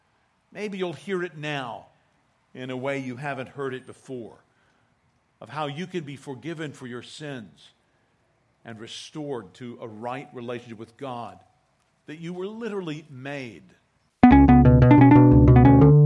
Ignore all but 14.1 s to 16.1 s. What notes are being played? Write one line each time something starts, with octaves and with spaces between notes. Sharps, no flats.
B3
C#2 C#4
C#2 B3
B2
B2
D4
B2 C#4
B2 D4
C#2
B2
B3
D2 C#4
D3